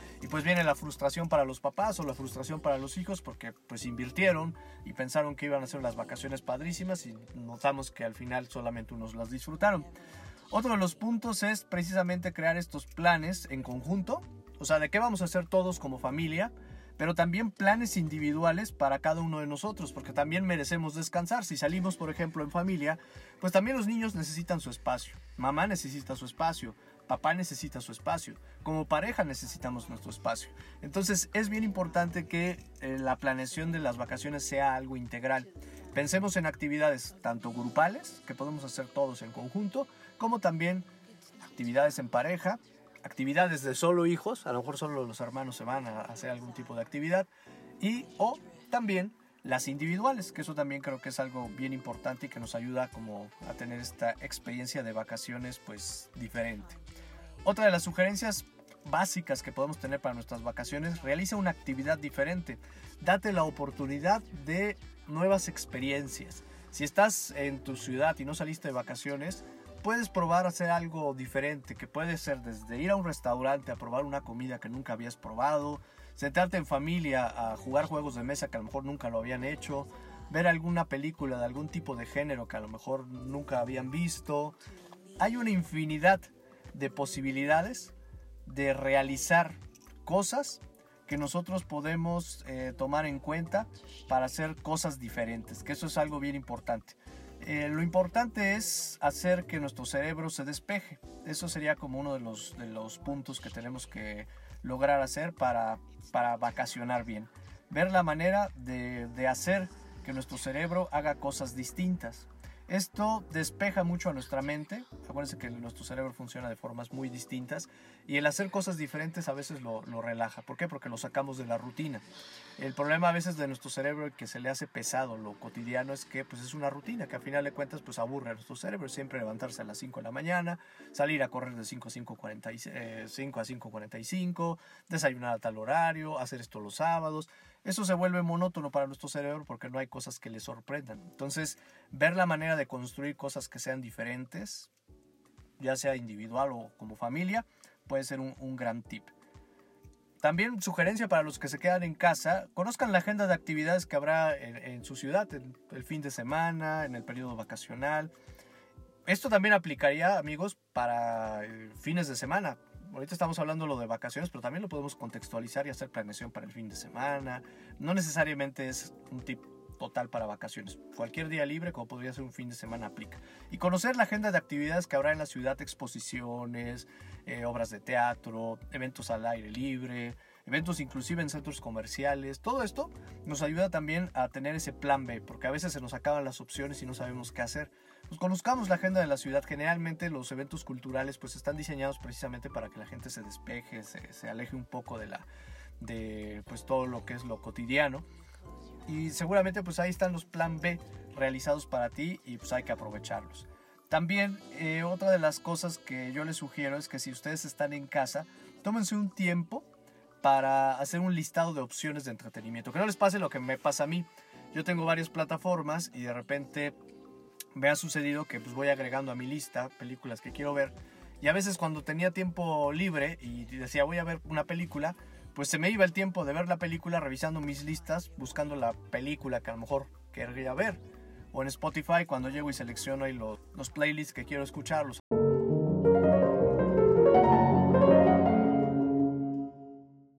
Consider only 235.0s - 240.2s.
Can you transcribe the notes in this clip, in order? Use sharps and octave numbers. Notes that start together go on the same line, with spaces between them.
F#1 A4
C3
D#3
F#2
F#2 A#4
F5
F#2 D#5
C#5
C3 C5
C2 A#4
F#3 C5
C3 A4
F3 A#4
C#5
F#1 F#5
A#5
F#1 A5
F#2
F#2 C5
C#5
F#2 D#5
F5
F#2 F#5
A3 F5
C#3
C#3
C#3
C#3